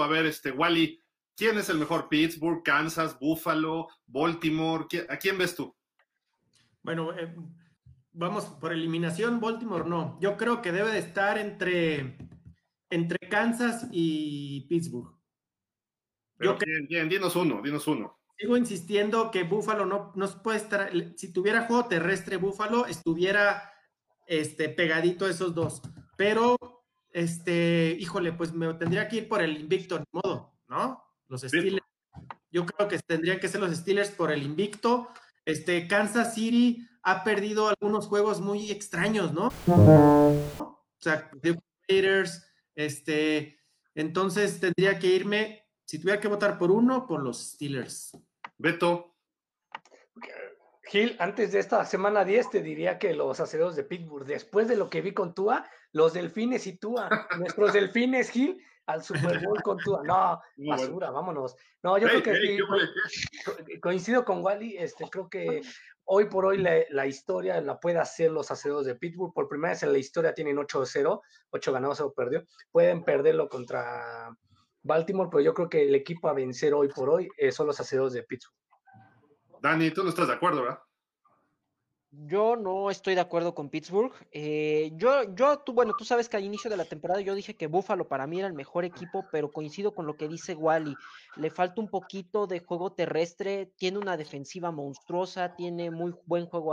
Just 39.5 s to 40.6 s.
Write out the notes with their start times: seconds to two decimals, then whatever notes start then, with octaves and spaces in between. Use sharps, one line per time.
39.67 F3
39.77 G#2
39.86 D#3
39.96 D3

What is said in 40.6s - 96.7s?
O sea, The Raiders, este, entonces tendría que irme, si tuviera que votar por uno, por los Steelers. Beto. Gil, antes de esta semana 10 te diría que los aceros de Pittsburgh, después de lo que vi con Tua, los delfines y Tua, nuestros delfines, Gil, al Super Bowl con Tua. No, basura, vámonos. No, yo creo que coincido con Wally, este, creo que hoy por hoy la, historia la puede hacer los aceros de Pittsburgh. Por primera vez en la historia tienen 8-0, 8 ganados, o perdió. Pueden perderlo contra Baltimore, pero yo creo que el equipo a vencer hoy por hoy eh, son los aceros de Pittsburgh. Dani, tú no estás de acuerdo, ¿verdad? Yo no estoy de acuerdo con Pittsburgh. Eh, yo, yo, tú, bueno, tú sabes que al inicio de la temporada yo dije que Buffalo para mí era el mejor equipo, pero coincido con lo que dice Wally. Le falta un poquito de juego terrestre, tiene una defensiva monstruosa, tiene muy buen juego